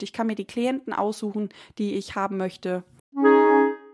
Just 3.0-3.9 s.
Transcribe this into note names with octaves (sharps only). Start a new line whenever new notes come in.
C#4 D#4 G#4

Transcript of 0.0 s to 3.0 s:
Ich kann mir die Klienten aussuchen, die ich haben möchte